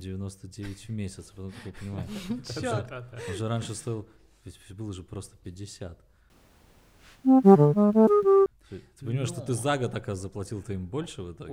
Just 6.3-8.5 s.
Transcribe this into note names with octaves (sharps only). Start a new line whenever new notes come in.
C4
G3
D3
G#3
A3
G#4
G4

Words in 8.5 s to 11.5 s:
Ты понимаешь, ну, что ты за год, оказывается, заплатил ты им больше в итоге?